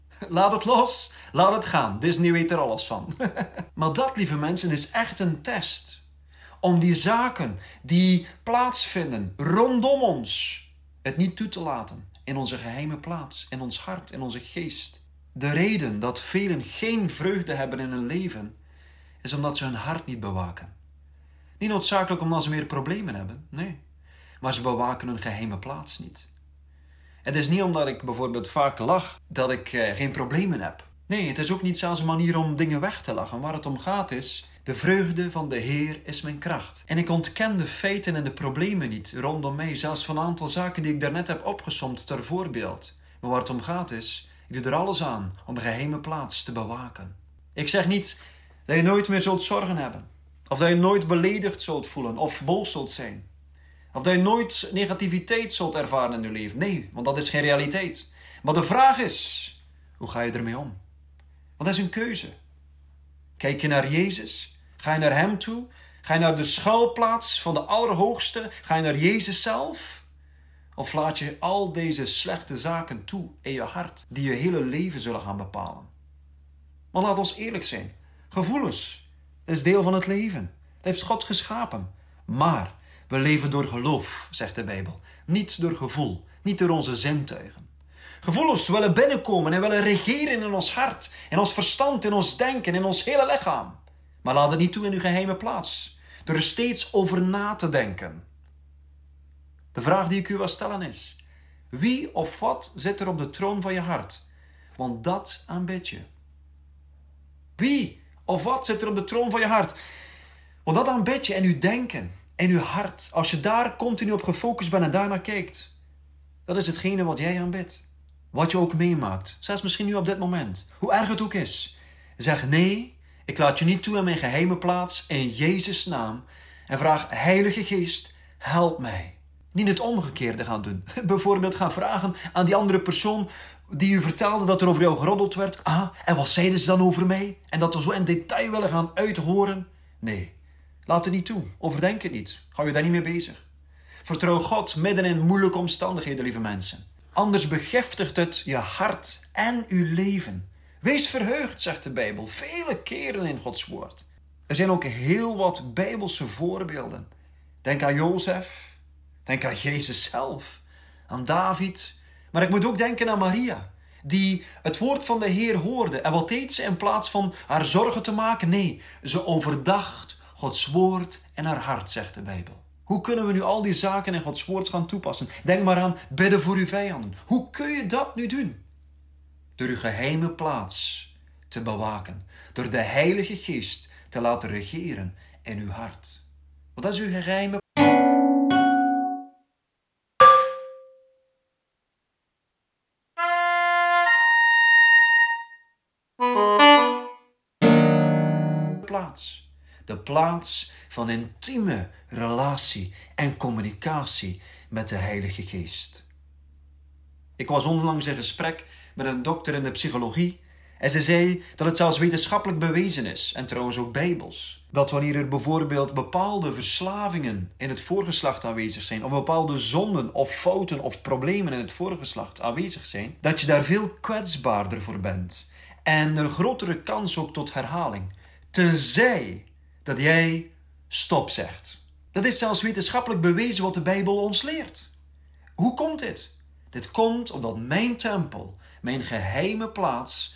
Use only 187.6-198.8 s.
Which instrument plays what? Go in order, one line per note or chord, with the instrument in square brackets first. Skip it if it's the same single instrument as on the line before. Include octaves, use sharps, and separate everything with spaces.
[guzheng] B3 C#4 D4
F#4
[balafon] C5 D6
[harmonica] F4
A#5
[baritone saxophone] B3
G#3
D4
B3
[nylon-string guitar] D#3 F#3 A#3 D4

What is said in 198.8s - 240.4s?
plaats? De plaats van intieme relatie en communicatie met de Heilige Geest. Ik was onlangs in gesprek met een dokter in de psychologie en ze zei dat het zelfs wetenschappelijk bewezen is, en trouwens ook bijbels, dat wanneer er bijvoorbeeld bepaalde verslavingen in het voorgeslacht aanwezig zijn, of bepaalde zonden of fouten of problemen in het voorgeslacht aanwezig zijn, dat je daar veel kwetsbaarder voor bent. En een grotere kans ook tot herhaling. Tenzij dat jij stop zegt. Dat is zelfs wetenschappelijk bewezen wat de Bijbel ons leert. Hoe komt dit? Dit komt omdat mijn tempel, mijn geheime plaats,